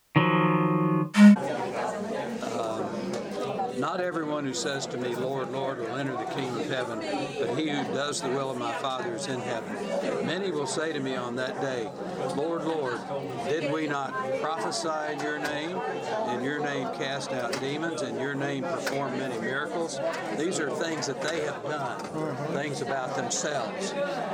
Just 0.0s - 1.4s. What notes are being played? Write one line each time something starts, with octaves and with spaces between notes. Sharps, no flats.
D#3 F3 F#3
G#3